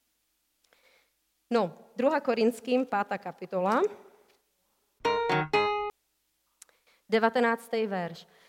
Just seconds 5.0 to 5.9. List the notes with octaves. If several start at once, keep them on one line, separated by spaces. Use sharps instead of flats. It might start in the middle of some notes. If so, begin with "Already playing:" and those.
G#2 A#4
D#3 F#3
G#2 G#4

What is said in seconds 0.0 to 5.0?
No, 2. Korinským, 5. kapitola,